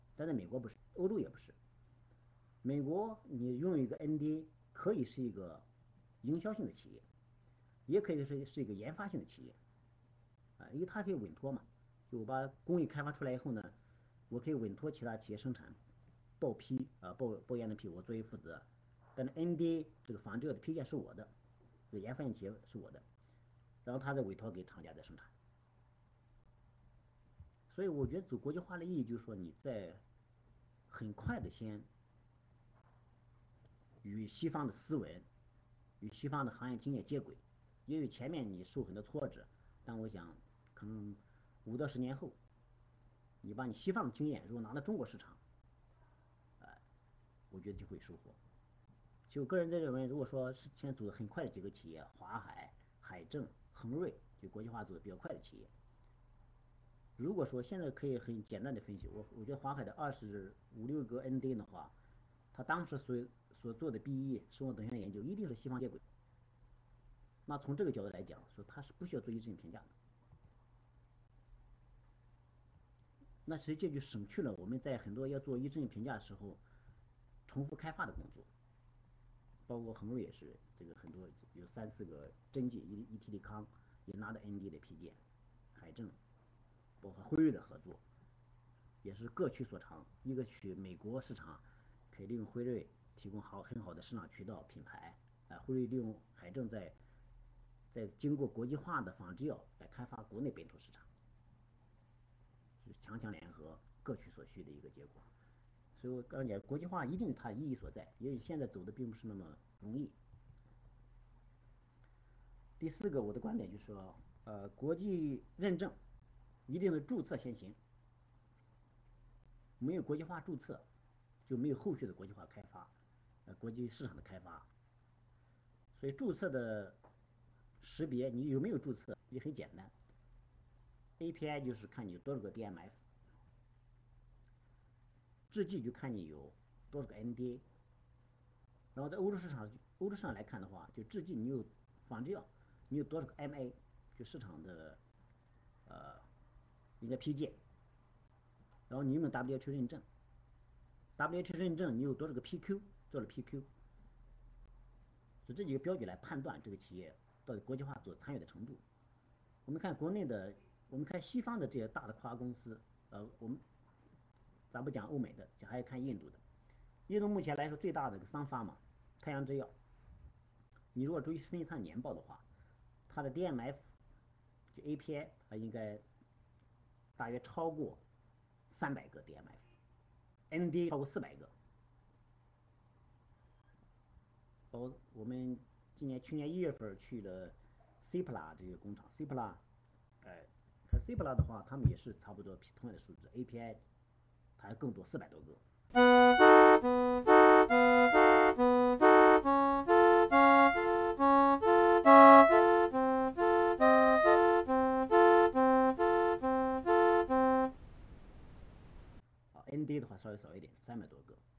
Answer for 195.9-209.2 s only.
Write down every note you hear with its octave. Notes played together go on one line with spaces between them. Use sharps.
B3 F#5
D#4 F#4 A4
B3
D#4 F#4 A4
B3 F5
D#4 F#4 A4
B3
D#4 F#4 A4
C#4
F4 A4
C#4 F5
F4 A4
C#4
F4 A4
C#4 E5
F4 A4
C4
F4 A4
C4 D#5
F4 A4
C4
F4 A4
C4
F4 A4
C4
F4 A4
C4